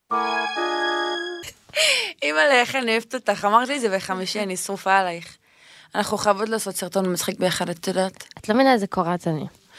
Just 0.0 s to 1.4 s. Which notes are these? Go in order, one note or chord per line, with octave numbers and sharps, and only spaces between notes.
A3 E4 A#4 F#5 G#5 D6 G#6
D4 F4 G#4 D#5 G#6